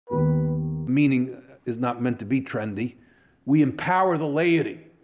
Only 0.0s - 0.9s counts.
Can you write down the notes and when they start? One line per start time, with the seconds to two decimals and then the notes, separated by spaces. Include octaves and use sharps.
0.09 D#2 D#3 G3 B3 B4